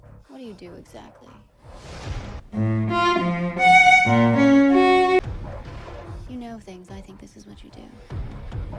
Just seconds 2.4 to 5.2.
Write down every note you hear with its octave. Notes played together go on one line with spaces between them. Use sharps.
A2
F4
F3
F#5
A#2
C#4
F#4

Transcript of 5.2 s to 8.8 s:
You know things. I think this is what you do.